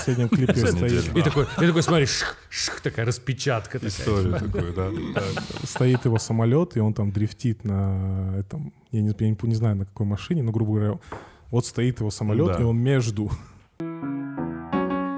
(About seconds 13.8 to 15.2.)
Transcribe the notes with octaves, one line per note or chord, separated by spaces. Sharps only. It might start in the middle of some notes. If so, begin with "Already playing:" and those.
Already playing: E3 E4
C#3
E2
F#3 C#4
C#4